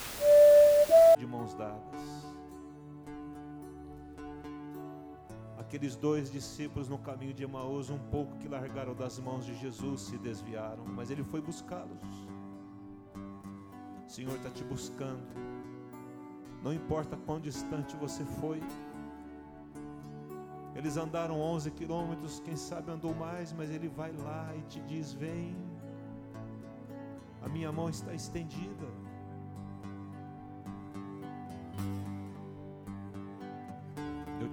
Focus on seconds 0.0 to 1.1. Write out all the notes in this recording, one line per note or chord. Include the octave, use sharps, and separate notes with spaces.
D5
E5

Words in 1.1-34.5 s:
de mãos dadas. Aqueles dois discípulos no caminho de Emaús, um pouco que largaram das mãos de Jesus, se desviaram, mas ele foi buscá-los. O Senhor está te buscando. Não importa quão distante você foi, eles andaram 11 quilômetros, quem sabe andou mais, mas ele vai lá e te diz: Vem, a minha mão está estendida. Eu